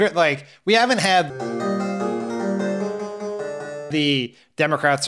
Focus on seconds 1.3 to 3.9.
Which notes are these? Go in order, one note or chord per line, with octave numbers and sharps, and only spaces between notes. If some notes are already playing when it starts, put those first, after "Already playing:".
Already playing: C3
A#2 G4
G3 D#5
C4 F5
A#2 G#4
A#2
A#4
G3
D3 C5
G#3
G#3
G#3
D3
D3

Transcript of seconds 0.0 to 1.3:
very like we haven't had